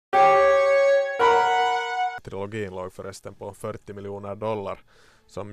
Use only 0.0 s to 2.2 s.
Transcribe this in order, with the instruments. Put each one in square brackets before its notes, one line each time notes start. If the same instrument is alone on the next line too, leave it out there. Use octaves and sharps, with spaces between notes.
[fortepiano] G4 [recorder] C#5
[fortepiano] A#4 B5 [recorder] F#5